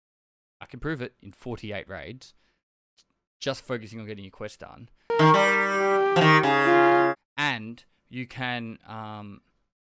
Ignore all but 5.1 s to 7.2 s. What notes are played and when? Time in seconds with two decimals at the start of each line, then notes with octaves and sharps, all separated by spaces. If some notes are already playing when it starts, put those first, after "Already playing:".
Already playing: A#4
5.19 D#3
5.34 G3
5.77 G4
6.16 F3
6.21 D#3
6.43 C#3
6.65 F4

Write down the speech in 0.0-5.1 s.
I can prove it in 48 raids, just focusing on getting your quest done,